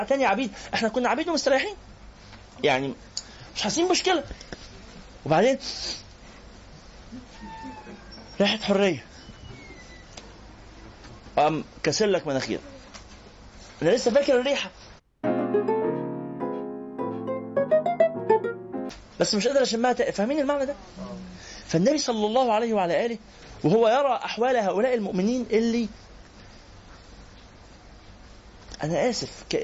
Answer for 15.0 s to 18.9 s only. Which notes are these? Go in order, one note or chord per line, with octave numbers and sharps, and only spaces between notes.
B2 G#3 C4 D#4 F4
D4
G#4
A4
C#3 F3 A#3 D#4
G#3 C4 F4 G#4 B4
A2 F3 A3 C4 B4
C5
D#3 G#3 B3 C#5
D#5
F5
E5
A#2 F#3 A#3
A4
A#4
G#3 C4 F4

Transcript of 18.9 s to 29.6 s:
بس مش قادر أشمها فاهمين المعنى ده؟ فالنبي صلى الله عليه وعلى آله وهو يرى أحوال هؤلاء المؤمنين اللي أنا آسف